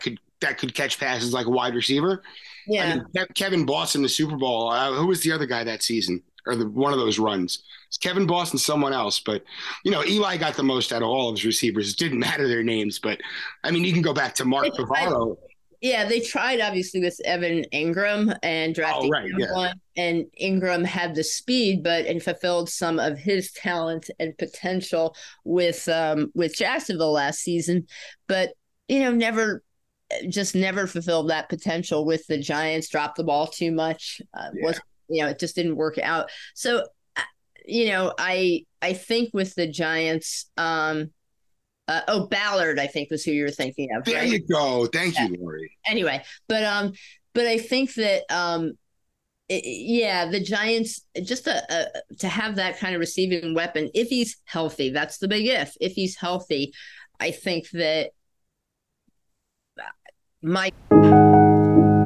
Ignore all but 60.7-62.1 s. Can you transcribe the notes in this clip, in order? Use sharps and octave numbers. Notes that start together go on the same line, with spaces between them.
G#2 D#3 G#4
F#5
F#5
G#2 D#3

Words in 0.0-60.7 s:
could that could catch passes like a wide receiver. Yeah, I mean, Kevin Boss in the Super Bowl. Uh, who was the other guy that season? Or the, one of those runs. It's Kevin Boss and someone else, but you know Eli got the most out of all of his receivers. It didn't matter their names, but I mean you can go back to Mark Bavaro. Yeah, they tried obviously with Evan Engram and drafting oh, right, yeah. one, and Engram had the speed, but and fulfilled some of his talent and potential with um, with Jacksonville last season, but you know never just never fulfilled that potential with the Giants. Dropped the ball too much. Uh, yeah. Was you know, it just didn't work out. So, uh, you know, I I think with the Giants, um, uh, oh Ballard, I think was who you were thinking of. There right? you go. Thank yeah. you, Lori. Anyway, but um, but I think that um, it, yeah, the Giants just a, a, to have that kind of receiving weapon if he's healthy. That's the big if. If he's healthy, I think that my